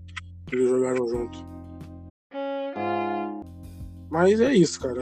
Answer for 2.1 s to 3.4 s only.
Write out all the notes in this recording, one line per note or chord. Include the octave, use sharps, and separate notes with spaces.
C#4
G#2 F4